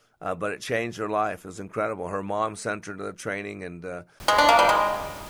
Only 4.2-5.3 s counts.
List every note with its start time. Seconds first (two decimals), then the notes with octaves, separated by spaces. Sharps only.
4.28 G#3
4.38 D4
4.49 A#3
4.59 G3
4.69 G#3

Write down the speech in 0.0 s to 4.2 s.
uh, but it changed her life. It was incredible. Her mom sent her to the training, and uh,